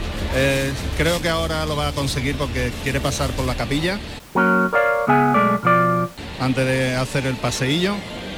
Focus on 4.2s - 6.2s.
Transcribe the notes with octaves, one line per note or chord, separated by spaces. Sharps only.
F#3 A#3 C#4
A#4 C#5 D5 F5
C#2 C#3 B3 G#4 E5 G#5
B1 G#3 A3 D5
B2 F3 D5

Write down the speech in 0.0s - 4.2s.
eh, creo que ahora lo va a conseguir porque quiere pasar por la capilla